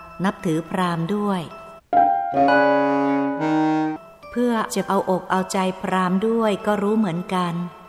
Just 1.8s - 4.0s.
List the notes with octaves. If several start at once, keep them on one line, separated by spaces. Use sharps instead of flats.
F5 G5
C#3 C#5 F5
D5 G#5 B5 F#6
D#3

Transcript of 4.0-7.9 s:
เพื่อจะเอาอกเอาใจพรามด้วยก็รู้เหมือนกัน